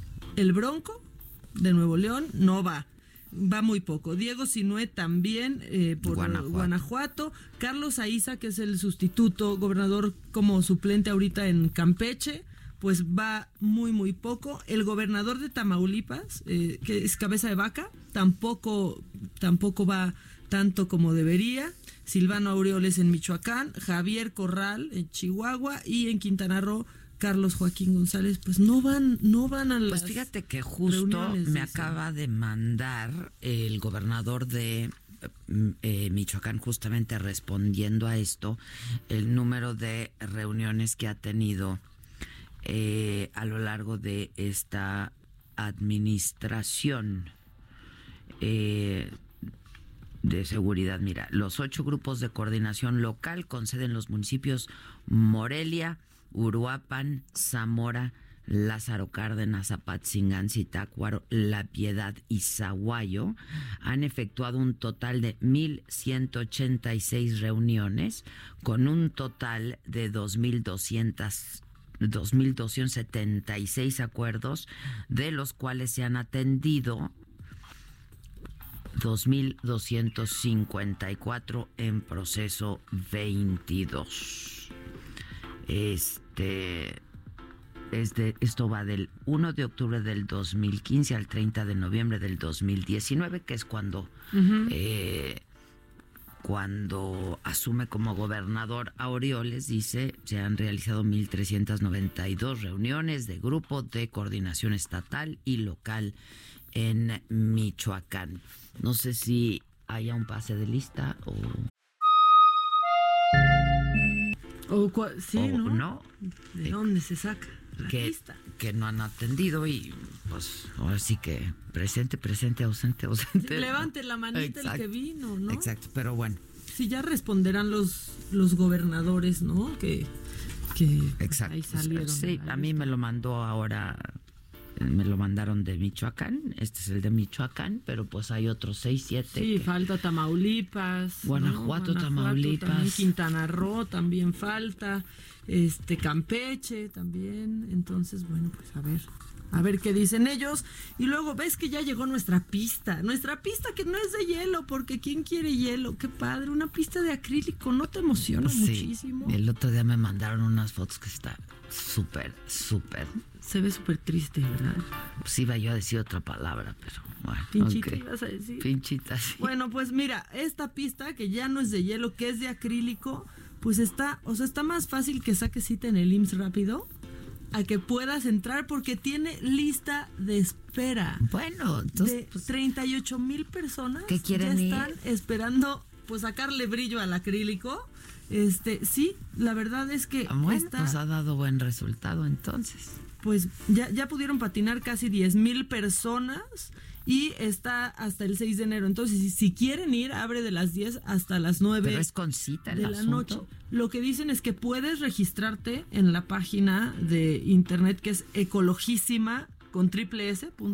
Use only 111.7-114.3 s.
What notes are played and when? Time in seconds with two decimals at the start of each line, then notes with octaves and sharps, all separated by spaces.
112.01 D#6
112.82 F5
113.33 A1 C#3 A6
113.94 G#3 E7